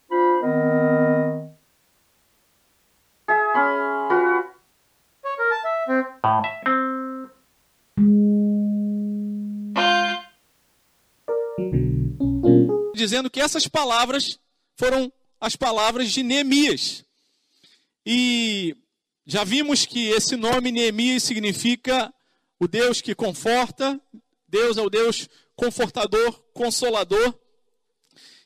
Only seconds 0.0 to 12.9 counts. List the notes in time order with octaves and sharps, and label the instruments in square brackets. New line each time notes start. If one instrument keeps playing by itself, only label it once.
[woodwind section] D4 F4 C5 B5
D#3 B3 C4 A#4 D#5
[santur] G#4 E5
C#4 B5 C6
F4 F#4 B4
[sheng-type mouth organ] C#5
A#4
A5
E5
C4
[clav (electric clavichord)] A2
E5
C4
[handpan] G#3
[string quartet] F4 G6
[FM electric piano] A#4 D5
F#3
B1 B2 D3 F#3
B1 C#4
B2 G3 A#3 C#4 D4 F4
G#4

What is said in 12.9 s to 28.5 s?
dizendo que essas palavras foram as palavras de Neemias. E já vimos que esse nome Neemias significa o Deus que conforta, Deus é o Deus confortador, consolador.